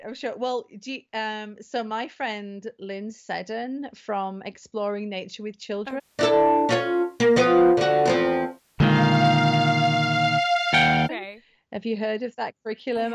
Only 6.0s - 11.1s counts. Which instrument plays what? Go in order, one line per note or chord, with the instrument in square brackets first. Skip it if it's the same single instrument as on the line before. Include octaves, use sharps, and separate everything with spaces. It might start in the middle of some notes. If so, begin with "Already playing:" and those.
[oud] D4 E4 A4
C#4 F4 C#5
A#3
F3 B3 F4
D3 F#4
E2 F3 C4
[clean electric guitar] A#2 D#3 [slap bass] D3 G#3 [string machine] F5
[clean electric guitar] D#2 F#5 G5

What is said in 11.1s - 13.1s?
Okay. Have you heard of that curriculum?